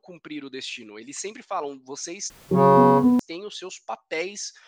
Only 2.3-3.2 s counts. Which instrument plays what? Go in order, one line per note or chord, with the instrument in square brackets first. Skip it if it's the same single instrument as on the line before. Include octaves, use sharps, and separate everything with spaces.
[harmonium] C#3 [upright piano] F#3
[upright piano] B3
B3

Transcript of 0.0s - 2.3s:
cumprir o destino. Eles sempre falam: vocês